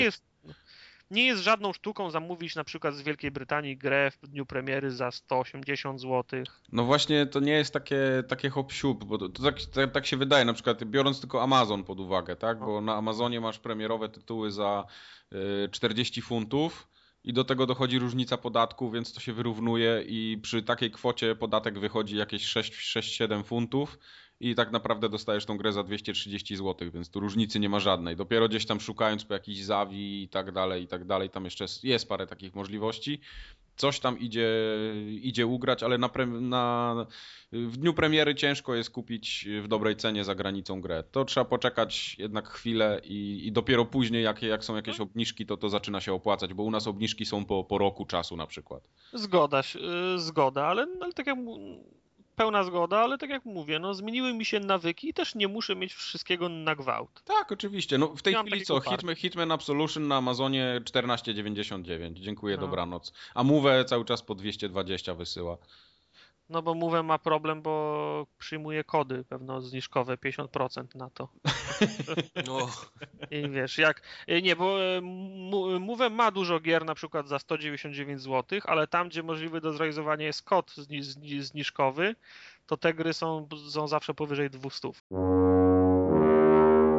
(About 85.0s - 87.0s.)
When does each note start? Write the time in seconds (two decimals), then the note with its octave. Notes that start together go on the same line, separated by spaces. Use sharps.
85.12 F#2
86.06 D#2